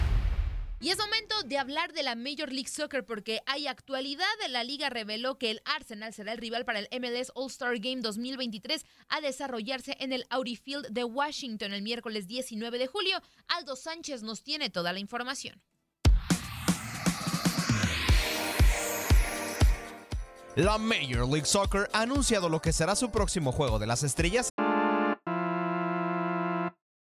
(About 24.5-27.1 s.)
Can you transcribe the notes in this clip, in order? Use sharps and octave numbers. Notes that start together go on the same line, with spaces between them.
G#3 A3 D4 F4
F3 E4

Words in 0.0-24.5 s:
Y es momento de hablar de la Major League Soccer porque hay actualidad. La liga reveló que el Arsenal será el rival para el MLS All-Star Game 2023 a desarrollarse en el Audi Field de Washington el miércoles 19 de julio. Aldo Sánchez nos tiene toda la información. La Major League Soccer ha anunciado lo que será su próximo juego de las estrellas